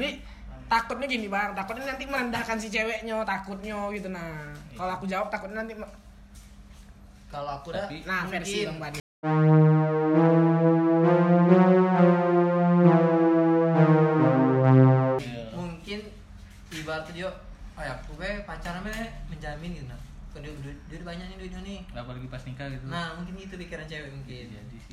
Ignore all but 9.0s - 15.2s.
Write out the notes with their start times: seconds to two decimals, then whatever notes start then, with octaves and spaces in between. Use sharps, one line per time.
9.23 D#3
10.13 E3
11.02 F3
11.48 F#3
11.94 F3
12.83 E3
13.74 D#3
14.18 C3
14.63 C3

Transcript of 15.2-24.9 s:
Iya. mungkin ibaratnya dia oh ya aku be pacaran be menjamin gitu nah Kan dia duit duit banyak nih duitnya nih Apalagi pas nikah gitu. nah mungkin itu pikiran cewek mungkin jadi sih.